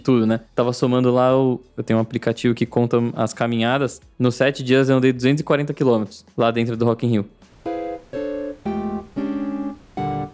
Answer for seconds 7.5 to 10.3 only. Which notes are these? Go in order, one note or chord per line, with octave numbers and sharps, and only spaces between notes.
E4 G#4 B4 C5 F5
D4 F4 A4 C5 C#5
E2 G#3 A3 F4 G4 G5
G#3 C#4 D4 G4 G#4
D#2 A#2 D3 G3 F#5